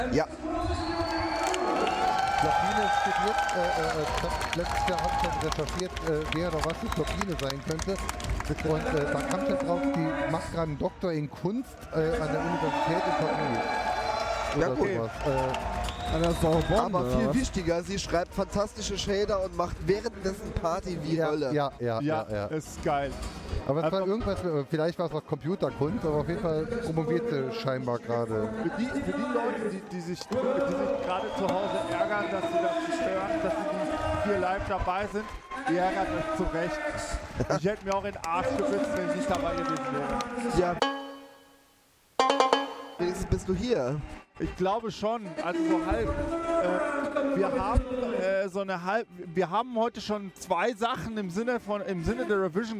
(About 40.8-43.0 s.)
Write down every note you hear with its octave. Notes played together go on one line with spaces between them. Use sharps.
C#4
C4
C#4
C4
C#4